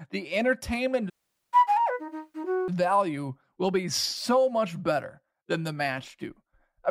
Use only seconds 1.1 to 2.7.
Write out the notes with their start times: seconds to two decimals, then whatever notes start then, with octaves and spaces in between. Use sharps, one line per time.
1.53 B5
1.68 G#5
1.77 A#5
1.88 B4
2.00 D#4
2.12 D#4
2.35 D#4
2.46 F#4